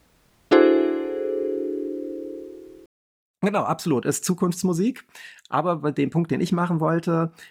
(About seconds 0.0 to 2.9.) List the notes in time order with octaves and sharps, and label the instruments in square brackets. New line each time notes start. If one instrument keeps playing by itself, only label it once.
[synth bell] D4 E4 F#4 G#4 A4 C5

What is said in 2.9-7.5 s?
Genau, absolut. Ist Zukunftsmusik. Aber bei dem Punkt, den ich machen wollte,